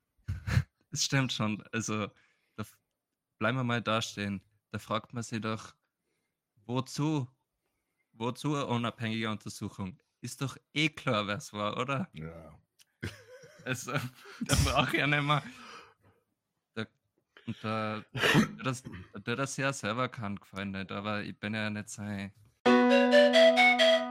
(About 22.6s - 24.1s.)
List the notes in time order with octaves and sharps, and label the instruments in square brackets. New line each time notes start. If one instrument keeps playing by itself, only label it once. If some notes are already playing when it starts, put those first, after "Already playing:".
[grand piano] B3 [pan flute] F#4
[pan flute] C#5
D5
E5
F#5
E5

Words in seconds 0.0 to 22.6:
Das stimmt schon. Also, da bleiben wir mal da stehen. Da fragt man sich doch, wozu? Wozu eine unabhängige Untersuchung? Ist doch eh klar, wer es war, oder? Ja. Also, da brauche ich ja nicht mehr. Und da, das, da das ja selber kann, gefallen aber ich bin ja nicht sein